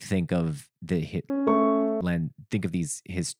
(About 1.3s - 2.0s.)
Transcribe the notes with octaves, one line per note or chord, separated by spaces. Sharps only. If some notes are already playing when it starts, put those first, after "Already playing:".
Already playing: C#4
A3 C#6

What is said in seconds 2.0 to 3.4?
lens, think of these his,